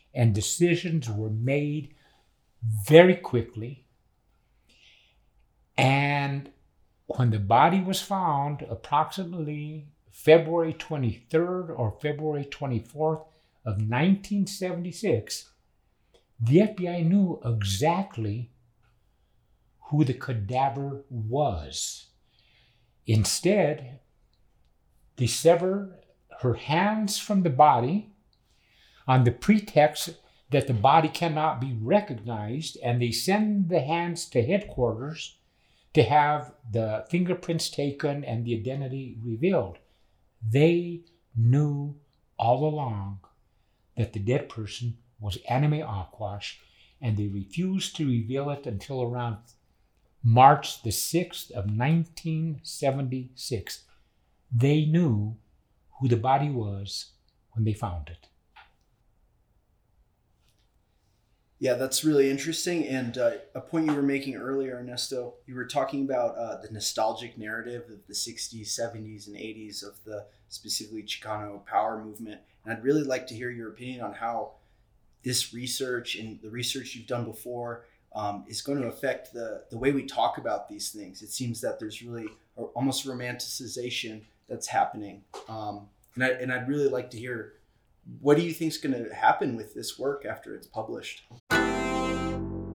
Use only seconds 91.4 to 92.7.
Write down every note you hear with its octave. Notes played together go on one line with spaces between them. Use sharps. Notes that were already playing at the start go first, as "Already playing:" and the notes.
F#1 A3 B3 C4 E4 G4 D5 E5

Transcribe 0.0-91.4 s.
and decisions were made very quickly. And when the body was found, approximately February 23rd or February 24th of 1976, the FBI knew exactly who the cadaver was. Instead, they sever her hands from the body on the pretext that the body cannot be recognized, and they send the hands to headquarters to have the fingerprints taken and the identity revealed. They knew all along that the dead person was Anna Mae Aquash, and they refused to reveal it until around March the 6th of 1976. They knew who the body was when they found it. Yeah, that's really interesting. And uh, a point you were making earlier, Ernesto, you were talking about uh, the nostalgic narrative of the 60s, 70s, and 80s of the specifically Chicano power movement. And I'd really like to hear your opinion on how this research and the research you've done before um, is going to affect the, the way we talk about these things. It seems that there's really almost romanticization that's happening. Um, and, I, and I'd really like to hear what do you think is going to happen with this work after it's published?